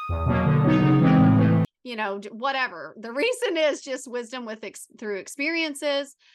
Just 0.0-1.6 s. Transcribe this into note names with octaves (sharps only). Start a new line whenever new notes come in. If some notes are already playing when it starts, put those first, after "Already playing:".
Already playing: D#6
E2
B2 F#3 A#3
D3
F#3 B3 D#4
C#3
E3 G#3 C4
A2
E3 A3